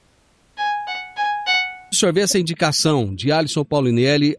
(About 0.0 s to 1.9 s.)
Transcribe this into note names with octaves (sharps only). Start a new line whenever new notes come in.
G#5
F#5
G#5
F#5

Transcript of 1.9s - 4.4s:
o senhor vê essa indicação de Alisson Paulinelli